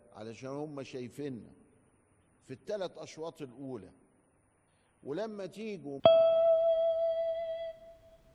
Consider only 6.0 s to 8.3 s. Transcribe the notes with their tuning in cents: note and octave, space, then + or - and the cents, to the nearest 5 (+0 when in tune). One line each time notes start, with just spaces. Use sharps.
E5 +0